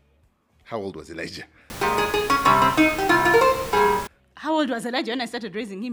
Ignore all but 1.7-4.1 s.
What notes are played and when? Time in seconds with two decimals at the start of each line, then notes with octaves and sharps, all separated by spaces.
1.81 A#2 G#3 G4
1.98 G#4
2.14 G#4
2.30 C#4
2.45 C3 G3 C#4
2.62 C4
2.77 D#4
2.98 G4
3.09 C3 G3 F4
3.25 F4
3.34 A#4
3.41 C5
3.73 A#2 G3 G#4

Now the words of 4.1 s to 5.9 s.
How old was Elijah when I started raising him?